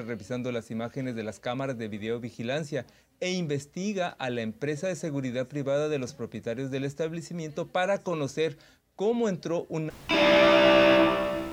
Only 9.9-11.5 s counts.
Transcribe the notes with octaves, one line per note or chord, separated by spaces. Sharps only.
G3 E4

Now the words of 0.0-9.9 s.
revisando las imágenes de las cámaras de videovigilancia e investiga a la empresa de seguridad privada de los propietarios del establecimiento para conocer cómo entró un